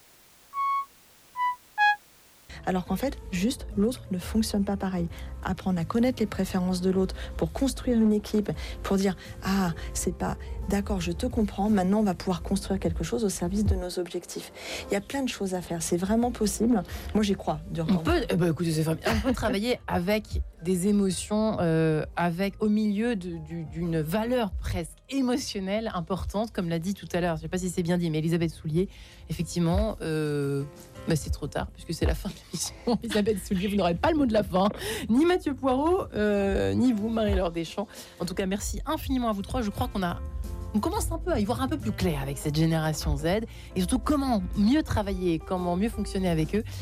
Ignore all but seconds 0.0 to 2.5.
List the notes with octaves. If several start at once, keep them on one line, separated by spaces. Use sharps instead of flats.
C#6
B5
G#5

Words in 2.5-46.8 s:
Alors qu'en fait, juste, l'autre ne fonctionne pas pareil. Apprendre à connaître les préférences de l'autre pour construire une équipe, pour dire Ah, c'est pas d'accord, je te comprends, maintenant on va pouvoir construire quelque chose au service de nos objectifs. Il y a plein de choses à faire, c'est vraiment possible. Moi j'y crois. dur On peut, eh ben, écoutez, on peut travailler avec des émotions, euh, avec au milieu du- d'une valeur presque émotionnelle importante, comme l'a dit tout à l'heure. Je ne sais pas si c'est bien dit, mais Elisabeth Soulier, effectivement, euh, bah, c'est trop tard puisque c'est la fin de l'émission. Elisabeth Soulier, vous n'aurez pas le mot de la fin, ni Mathieu Poirot, euh, ni vous, Marie-Laure Deschamps. En tout cas, merci infiniment à vous trois. Je crois qu'on a on commence un peu à y voir un peu plus clair avec cette génération Z et surtout comment mieux travailler, comment mieux fonctionner avec eux.